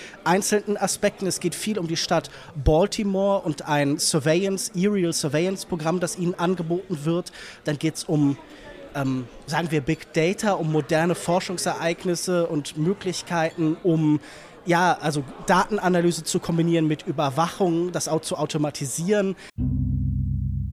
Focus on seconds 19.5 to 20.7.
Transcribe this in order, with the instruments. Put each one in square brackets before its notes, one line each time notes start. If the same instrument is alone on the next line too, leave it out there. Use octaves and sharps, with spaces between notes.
[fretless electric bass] F#1 C2 B3 C4